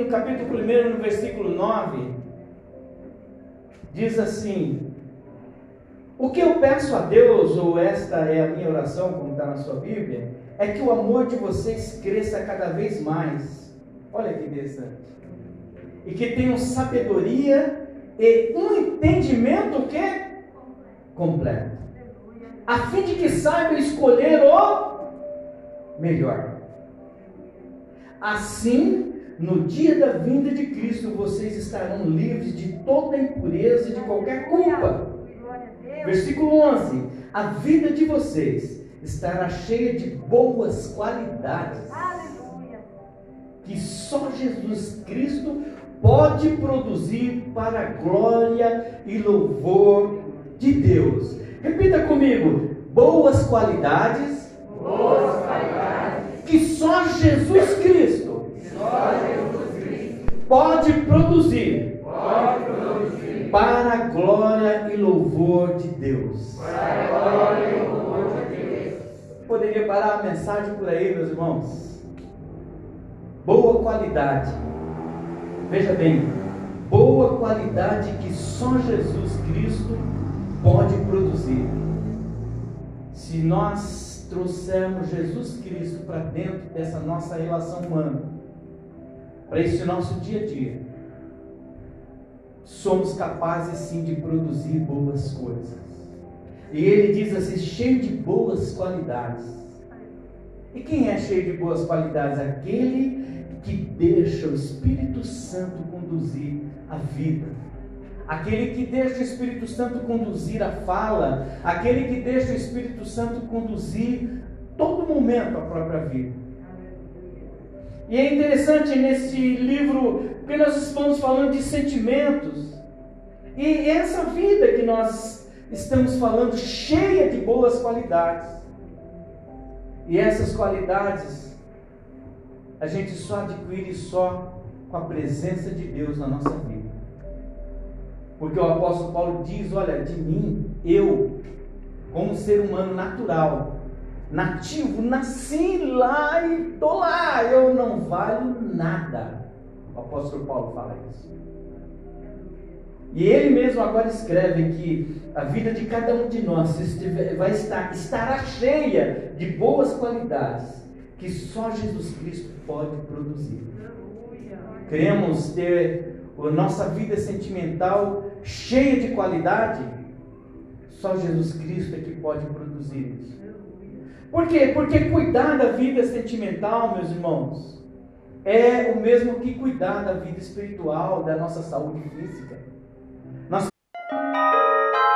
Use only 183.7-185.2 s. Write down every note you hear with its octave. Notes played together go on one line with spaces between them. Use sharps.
F5
C#4 D#5
D#5 G5 B5 D#6 A#6
A4 A#4 C#5 D#6
A#6
F5 G#5 C6 E6 G6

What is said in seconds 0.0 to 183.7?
no capítulo 1, no versículo 9: diz assim: o que eu peço a Deus, ou esta é a minha oração, como está na sua Bíblia, é que o amor de vocês cresça cada vez mais. Olha que interessante. E que tenham sabedoria e um entendimento o quê? Completo. A fim de que saibam escolher o melhor. Assim, no dia da vinda de Cristo, vocês estarão livres de toda impureza e de qualquer culpa Versículo 11: A vida de vocês estará cheia de boas qualidades. Que só Jesus Cristo pode produzir para a glória e louvor de Deus. Repita comigo: boas qualidades. Boas qualidades. Que só Jesus Cristo. Pode produzir. Pode produzir para a glória e louvor de Deus. Para a glória e louvor de Deus. Poderia parar a mensagem por aí, meus irmãos? Boa qualidade. Veja bem, boa qualidade que só Jesus Cristo pode produzir. Se nós trouxermos Jesus Cristo para dentro dessa nossa relação humana, para esse nosso dia a dia, somos capazes sim de produzir boas coisas. E ele diz assim: cheio de boas qualidades. E quem é cheio de boas qualidades? Aquele que deixa o Espírito Santo conduzir a vida. Aquele que deixa o Espírito Santo conduzir a fala, aquele que deixa o Espírito Santo conduzir todo momento a própria vida. E é interessante nesse livro que nós estamos falando de sentimentos. E essa vida que nós estamos falando, cheia de boas qualidades. E essas qualidades a gente só adquire só com a presença de Deus na nossa vida. Porque o apóstolo Paulo diz: Olha, de mim, eu, como ser humano natural, nativo, nasci lá e estou lá, eu não valho nada. O apóstolo Paulo fala isso. E ele mesmo agora escreve que a vida de cada um de nós vai estar, estará cheia de boas qualidades que só Jesus Cristo pode produzir. Queremos ter a nossa vida sentimental cheia de qualidade, só Jesus Cristo é que pode produzir isso. Por quê? Porque cuidar da vida sentimental, meus irmãos, é o mesmo que cuidar da vida espiritual, da nossa saúde física. Nós